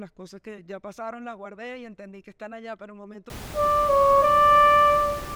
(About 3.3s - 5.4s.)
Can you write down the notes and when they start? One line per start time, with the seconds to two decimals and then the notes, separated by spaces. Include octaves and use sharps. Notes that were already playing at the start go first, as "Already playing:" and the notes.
3.57 D5
3.89 C#5
4.23 D5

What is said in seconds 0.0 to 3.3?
las cosas que ya pasaron, las guardé y entendí que están allá, pero un momento